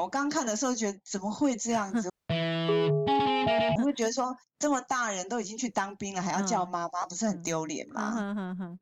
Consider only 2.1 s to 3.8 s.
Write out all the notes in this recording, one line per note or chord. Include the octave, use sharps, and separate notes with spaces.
E3 E5
G#4
C#4 G#5
C#4
C4
A#3 E5
A#3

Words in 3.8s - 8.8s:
我会觉得说 这么大人都已经去当兵了，还要叫妈妈，不是很丢脸吗？